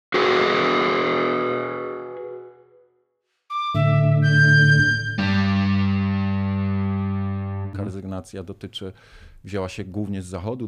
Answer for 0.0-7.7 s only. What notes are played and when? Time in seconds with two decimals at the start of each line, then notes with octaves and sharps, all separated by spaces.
0.14 F#4 G#4 B4
3.50 D6
3.74 A2 D3 E5
4.22 G6
5.18 G2 G3